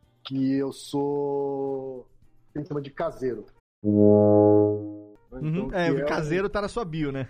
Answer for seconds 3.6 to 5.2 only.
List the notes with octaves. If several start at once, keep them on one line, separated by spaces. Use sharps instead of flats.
G#2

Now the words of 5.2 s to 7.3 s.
né? Uhum. Então, É, que o um- caseiro tá na sua bio, né?